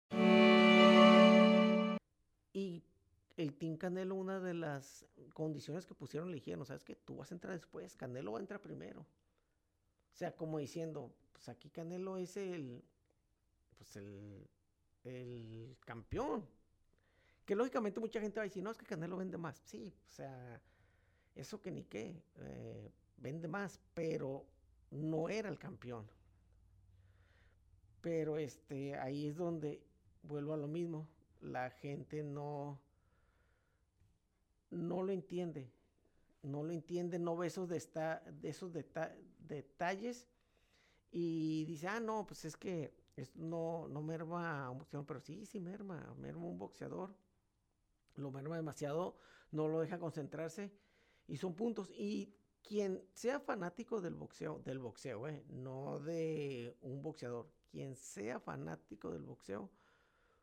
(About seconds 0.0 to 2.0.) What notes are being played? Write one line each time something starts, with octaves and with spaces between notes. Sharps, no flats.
F#3 A3 D5